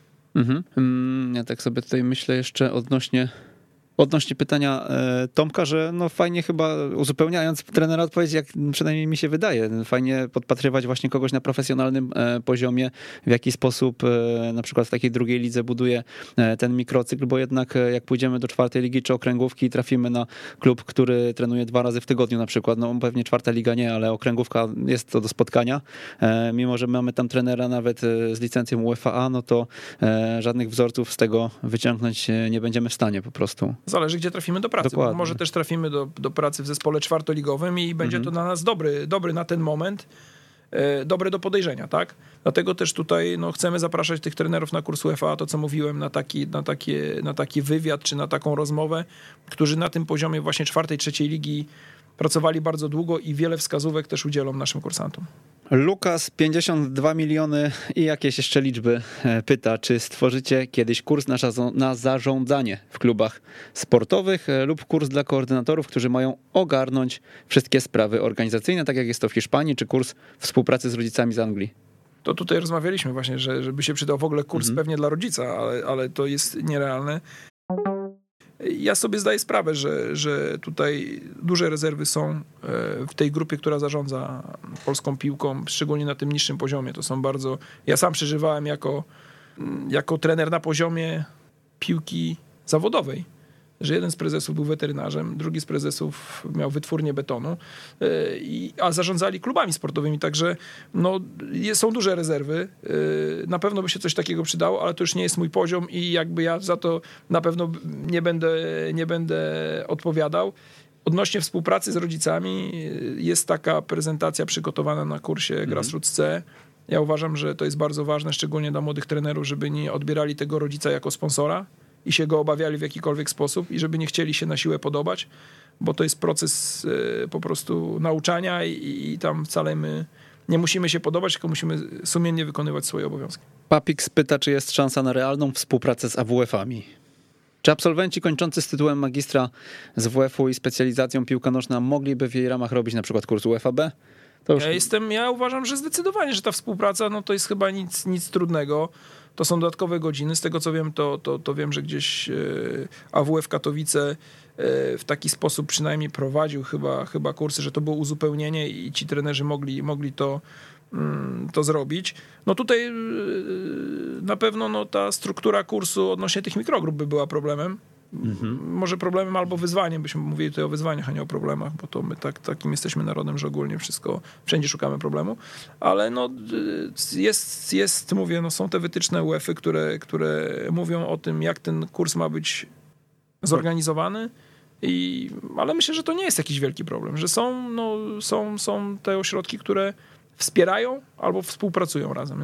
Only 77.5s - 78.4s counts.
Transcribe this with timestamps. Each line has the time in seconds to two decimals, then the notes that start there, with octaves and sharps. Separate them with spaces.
77.70 F#3
77.78 G#4
77.85 G3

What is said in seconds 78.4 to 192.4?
Ja sobie zdaję sprawę, że, że tutaj duże rezerwy są e, w tej grupie, która zarządza polską piłką, szczególnie na tym niższym poziomie. To są bardzo. Ja sam przeżywałem jako, jako trener na poziomie piłki zawodowej że jeden z prezesów był weterynarzem, drugi z prezesów miał wytwórnię betonu, e, a zarządzali klubami sportowymi, także no, są duże rezerwy. E, na pewno by się coś takiego przydało, ale to już nie jest mój poziom i jakby ja za to na pewno nie będę, nie będę odpowiadał. Odnośnie współpracy z rodzicami e, jest taka prezentacja przygotowana na kursie mhm. Grassroots C. Ja uważam, że to jest bardzo ważne, szczególnie dla młodych trenerów, żeby nie odbierali tego rodzica jako sponsora, i się go obawiali w jakikolwiek sposób i żeby nie chcieli się na siłę podobać, bo to jest proces e, po prostu nauczania i, i tam wcale my nie musimy się podobać, tylko musimy sumiennie wykonywać swoje obowiązki. Papik spyta, czy jest szansa na realną współpracę z AWF-ami. Czy absolwenci kończący z tytułem magistra z WF-u i specjalizacją piłka nożna mogliby w jej ramach robić na przykład kurs UFAB? Już... Ja jestem, ja uważam, że zdecydowanie, że ta współpraca no to jest chyba nic, nic trudnego. To są dodatkowe godziny. Z tego co wiem, to, to, to wiem, że gdzieś e, AWF Katowice e, w taki sposób przynajmniej prowadził chyba, chyba kursy, że to było uzupełnienie i ci trenerzy mogli, mogli to, mm, to zrobić. No tutaj e, na pewno no, ta struktura kursu odnośnie tych mikrogrup by była problemem, Mhm. Może problemem albo wyzwaniem, byśmy mówili tutaj o wyzwaniach, a nie o problemach, bo to my tak, takim jesteśmy narodem, że ogólnie wszystko, wszędzie szukamy problemu, ale no jest, jest mówię, no są te wytyczne UEFA, które, które mówią o tym, jak ten kurs ma być zorganizowany, i, ale myślę, że to nie jest jakiś wielki problem, że są, no, są, są te ośrodki, które wspierają albo współpracują razem.